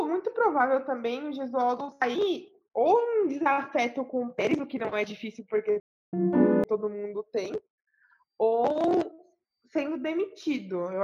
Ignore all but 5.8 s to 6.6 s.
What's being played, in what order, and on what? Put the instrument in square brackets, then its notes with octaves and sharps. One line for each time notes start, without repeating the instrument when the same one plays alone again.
[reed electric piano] F#3 F4
[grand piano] G#3 B3 D4